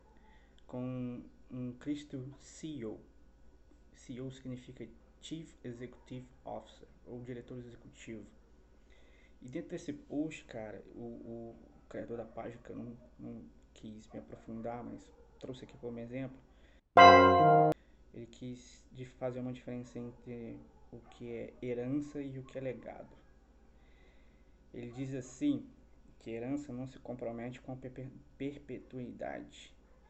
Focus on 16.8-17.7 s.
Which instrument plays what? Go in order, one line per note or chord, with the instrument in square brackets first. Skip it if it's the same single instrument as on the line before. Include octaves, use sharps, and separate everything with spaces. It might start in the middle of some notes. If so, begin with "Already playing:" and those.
[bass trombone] F#2 [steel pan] C5 B5 [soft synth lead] F5
[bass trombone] D#3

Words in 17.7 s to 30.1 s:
ele quis fazer uma diferença entre o que é herança e o que é legado. Ele diz assim que herança não se compromete com a perpetuidade